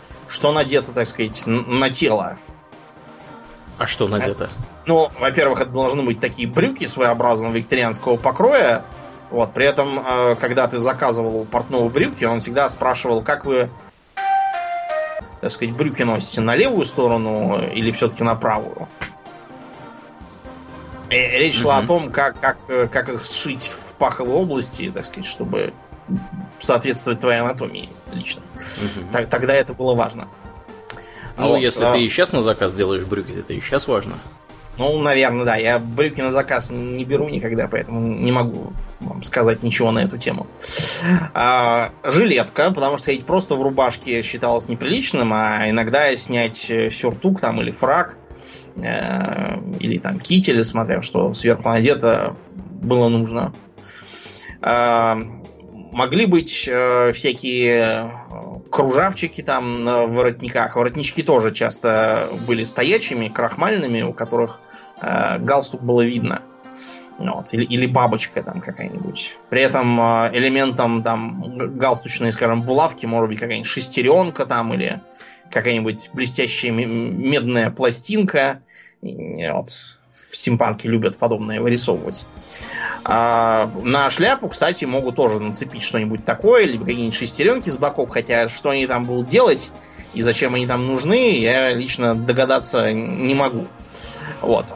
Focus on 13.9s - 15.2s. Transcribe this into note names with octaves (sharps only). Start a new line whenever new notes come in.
G5
F5
D#5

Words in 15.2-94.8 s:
так сказать, брюки носите на левую сторону или все-таки на правую. И речь шла о том, как, как, э, как их сшить в паховой области, так сказать, чтобы соответствовать твоей анатомии лично. Мгм. Так- тогда это было важно. Ну, Вот, если а- ты и сейчас на заказ делаешь брюки, это и сейчас важно. Ну, наверное, да. Я брюки на заказ не беру никогда, поэтому не могу вам сказать ничего на эту тему. А, жилетка, потому что ходить просто в рубашке считалось неприличным, а иногда снять э, сюртук там или фраг, э, или там китель, смотря что сверху надето, было нужно. А, могли быть э, всякие э, кружавчики там на воротниках. Воротнички тоже часто были стоячими, крахмальными, у которых галстук было видно. Вот. Или, или бабочка там какая-нибудь. При этом э, элементом там галстучной, скажем, булавки может быть какая-нибудь шестеренка там или какая-нибудь блестящая медная пластинка. Вот. В стимпанке любят подобное вырисовывать. А, на шляпу, кстати, могут тоже нацепить что-нибудь такое, либо какие-нибудь шестеренки с боков, хотя что они там будут делать и зачем они там нужны, я лично догадаться не могу. Вот.